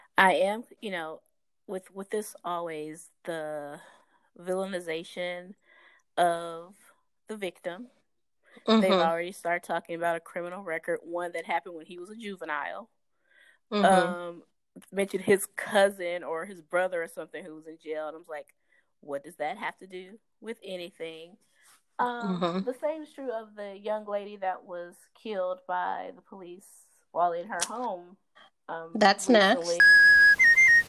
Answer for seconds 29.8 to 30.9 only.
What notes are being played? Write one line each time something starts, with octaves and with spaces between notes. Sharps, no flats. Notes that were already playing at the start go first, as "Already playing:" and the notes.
Already playing: G#6
C7
A#6
C7
A#6